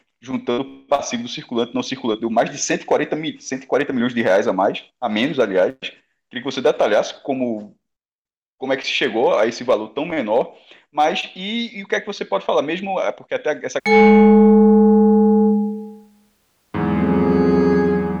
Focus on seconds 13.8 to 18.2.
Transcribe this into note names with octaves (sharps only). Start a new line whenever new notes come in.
G#3 A4 G#5
E2 G#2 F#3
F2 G#4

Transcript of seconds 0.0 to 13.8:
juntando o passivo do circulante não circulante, deu mais de 140, mil, 140 milhões de reais a mais, a menos, aliás. Queria que você detalhasse como, como é que se chegou a esse valor tão menor, mas e, e, o que é que você pode falar, mesmo é, porque até essa